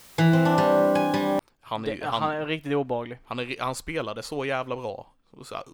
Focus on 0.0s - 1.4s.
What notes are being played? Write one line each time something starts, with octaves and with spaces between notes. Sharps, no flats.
E3
C4
D4
G3
G#5
G3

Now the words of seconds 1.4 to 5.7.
Han, är, Det, han, han, är riktigt obehaglig. han, är, han spelade så jävla bra. Så,